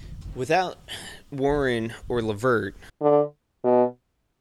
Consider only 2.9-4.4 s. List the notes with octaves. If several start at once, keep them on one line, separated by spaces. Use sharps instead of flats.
D3
B2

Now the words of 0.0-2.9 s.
without Warren or LeVert,